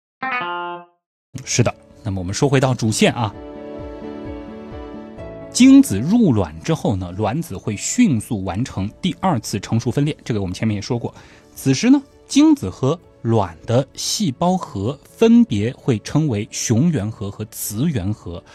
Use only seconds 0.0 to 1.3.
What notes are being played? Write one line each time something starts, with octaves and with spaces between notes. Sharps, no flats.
C4
B3
F3